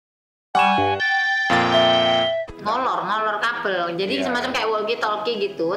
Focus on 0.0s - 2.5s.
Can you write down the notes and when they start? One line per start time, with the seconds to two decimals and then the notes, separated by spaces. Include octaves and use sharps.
0.55 G3 F#5 G#5 C#6 E7
0.78 G2
1.00 G5 A6
1.50 F2 A#2 F5 A6
1.72 E5 G7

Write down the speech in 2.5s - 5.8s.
Ngolor, ngolor kabel. Jadi Iya. semacam kayak walkie talkie gitu,